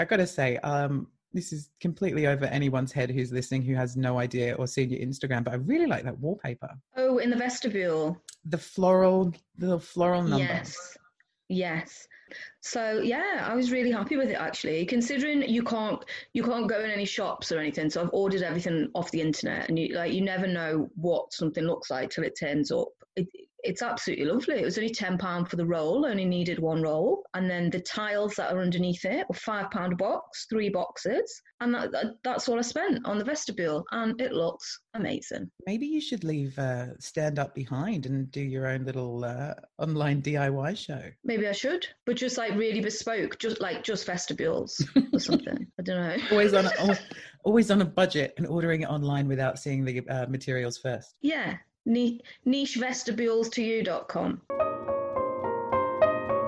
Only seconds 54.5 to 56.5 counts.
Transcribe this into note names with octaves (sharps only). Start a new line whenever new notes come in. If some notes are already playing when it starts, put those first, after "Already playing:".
Already playing: C#5 C#6
D#5 D#6
C#5 C#6
C5 C6
A#4 A#5
C5 C6
D#5 D#6
C#5 C#6